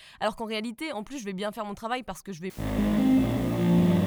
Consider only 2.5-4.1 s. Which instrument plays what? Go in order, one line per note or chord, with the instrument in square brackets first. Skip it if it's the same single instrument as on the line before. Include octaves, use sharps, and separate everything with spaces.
[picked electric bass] G#1
G#3
C4
A#1
A#1
F3
G2